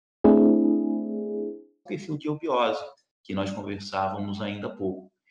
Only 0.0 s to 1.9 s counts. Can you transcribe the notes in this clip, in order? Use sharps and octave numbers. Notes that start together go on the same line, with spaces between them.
A3 C4 D4 E4 G#4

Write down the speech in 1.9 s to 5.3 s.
perfil de eubiose, que nós conversávamos ainda há pouco.